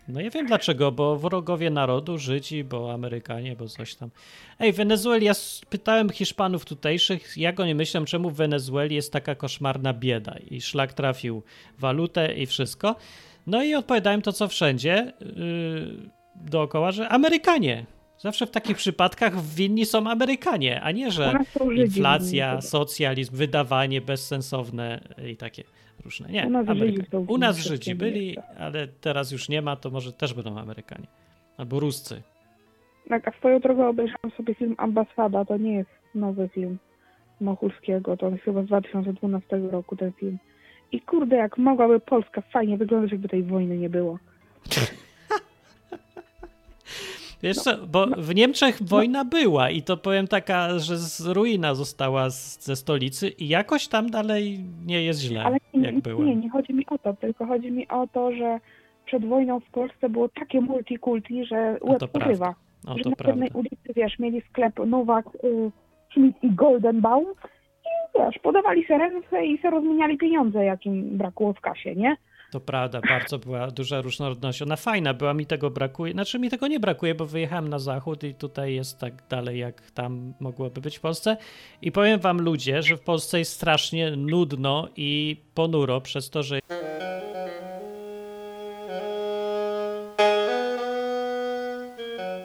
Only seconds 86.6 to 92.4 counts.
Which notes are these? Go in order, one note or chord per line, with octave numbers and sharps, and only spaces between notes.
F3
D#3
F#3
G#3
F#3
F3
F#3
G#3
F#3
G#3
G#3
B3
B3
A#3
F#3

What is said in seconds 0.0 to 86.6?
No ja wiem dlaczego, bo wrogowie narodu, Żydzi, bo Amerykanie, bo coś tam. Ej, w Wenezueli, ja pytałem Hiszpanów tutejszych, jak oni myślą, czemu w Wenezueli jest taka koszmarna bieda i szlak trafił walutę i wszystko. No i odpowiadałem to, co wszędzie yy, dookoła, że Amerykanie. Zawsze w takich przypadkach winni są Amerykanie, a nie, że inflacja, socjalizm, wydawanie bezsensowne i takie różne. Nie, U nas Żydzi U nas byli, ale teraz już nie ma, to może też będą Amerykanie. Albo Ruscy. Tak, a swoją drogą obejrzałam sobie film Ambasada, to nie jest nowy film Mochulskiego, to jest chyba z 2012 roku ten film. I kurde, jak mogłaby Polska fajnie wyglądać, jakby tej wojny nie było. Wiesz co, bo w Niemczech wojna była i to powiem taka, że z ruina została z, ze stolicy i jakoś tam dalej nie jest źle, Ale nie, jak było. nie, nie chodzi mi o to, tylko chodzi mi o to, że przed wojną w Polsce było takie multikulti, że No łeb to porywa. prawda. No że na pewnej ulicy, wiesz, mieli sklep Nowak, y, Schmidt i Goldenbaum i wiesz, podawali se ręce i se rozmieniali pieniądze, jakim brakło w kasie, nie? To prawda, bardzo była duża różnorodność. Ona fajna była, mi tego brakuje. Znaczy mi tego nie brakuje, bo wyjechałem na zachód i tutaj jest tak dalej, jak tam mogłoby być w Polsce. I powiem wam ludzie, że w Polsce jest strasznie nudno i ponuro przez to, że